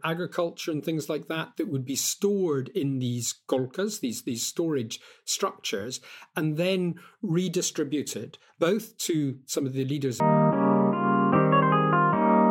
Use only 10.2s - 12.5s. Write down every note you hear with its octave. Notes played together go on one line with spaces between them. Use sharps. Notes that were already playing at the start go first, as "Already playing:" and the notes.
Already playing: D#3 G3 A#3 D#4
C#3 G3 A#3 C#4
F4
D#3 G3 C4 G4
C#5
C5
G#4
F4
G3 A#3 C#4 D#4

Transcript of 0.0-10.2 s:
agriculture and things like that that would be stored in these colcas, these, these storage structures, and then redistributed both to some of the leaders